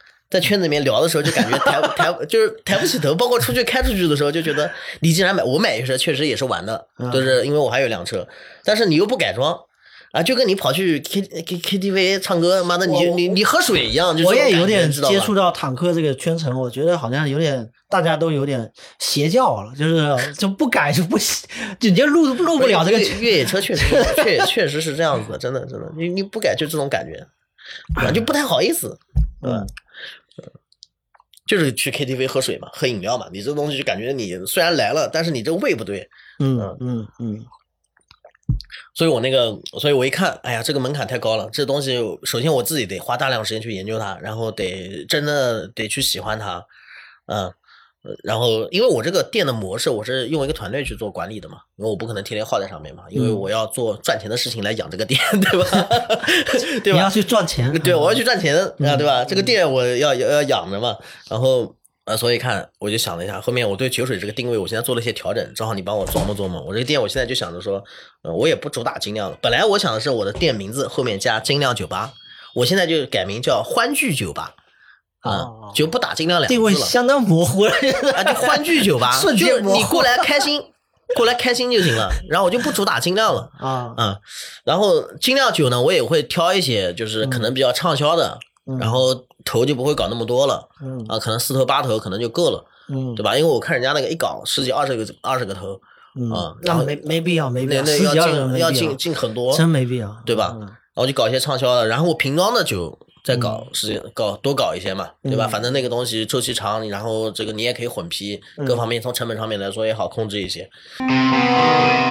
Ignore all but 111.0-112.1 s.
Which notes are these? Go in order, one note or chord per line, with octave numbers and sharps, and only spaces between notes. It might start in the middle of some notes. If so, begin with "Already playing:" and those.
Already playing: C4
C3
C3 B3
D#3
C3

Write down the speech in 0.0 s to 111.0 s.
在圈子里面聊的时候，就感觉抬抬就是抬不起头，包括出去开出去的时候，就觉得你既然买，我买越野车确实也是玩的，嗯就是因为我还有辆车，但是你又不改装 啊，就跟你跑去 K K K T V 唱歌，妈的你我你你喝水一样，就我也有点接触到坦克这个圈层，我觉得好像有点大家都有点邪教了，就是就不改就不行，就你就入入不了这个越越野车确实确确实是这样子的，真的真的，你你不改就这种感觉，啊，就不太好意思，对吧？嗯。就是去 KTV 喝水嘛，喝饮料嘛，你这东西就感觉你虽然来了，但是你这个胃不对，嗯。嗯嗯所以我那个，所以我一看，哎呀，这个门槛太高了，这东西首先我自己得花大量时间去研究它，然后得真的得去喜欢它，嗯，呃然后因为我这个店的模式，我是用一个团队去做管理的嘛，因为我不可能天天耗在上面嘛，因为嗯我要做赚钱的事情来养这个店，对吧？对吧？你要去赚钱，对，我要去赚钱嗯啊，对吧？这个店我要要要养着嘛，然后呃，所以看我就想了一下，后面我对酒水这个定位，我现在做了一些调整，正好你帮我琢磨琢磨。我这个店我现在就想着说，呃，我也不主打精酿了，本来我想的是我的店名字后面加精酿酒吧，我现在就改名叫欢聚酒吧。啊哦，就不打精酿两个字了定位相当模糊了。啊，就欢聚酒吧， 瞬间你过来开心，过来开心就行了。然后我就不主打精酿了，啊，嗯，然后精酿酒呢，我也会挑一些就是可能比较畅销的，嗯然后头就不会搞那么多了，嗯啊，可能四头八头可能就够了，嗯对吧？因为我看人家那个一搞十几二十个二十个头，嗯啊，那没没必要，没必要，那那要进要进进很多，真没必要，对吧？嗯然后就搞一些畅销的，然后我瓶装的酒再搞时间搞多搞一些嘛，对吧？嗯反正那个东西周期长，然后这个你也可以混批，嗯各方面从成本上面来说也好控制一些，